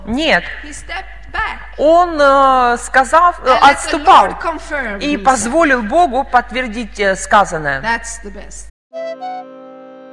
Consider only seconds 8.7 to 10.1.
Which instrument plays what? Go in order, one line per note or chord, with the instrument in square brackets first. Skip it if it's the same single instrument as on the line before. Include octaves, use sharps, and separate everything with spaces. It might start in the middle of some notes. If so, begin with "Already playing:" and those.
[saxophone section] D#3 G3 C4 [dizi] E5
[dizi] F#5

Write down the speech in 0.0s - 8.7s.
Нет, He stepped back. он, э, сказав, э, And отступал и позволил Богу подтвердить э, сказанное. That's the best.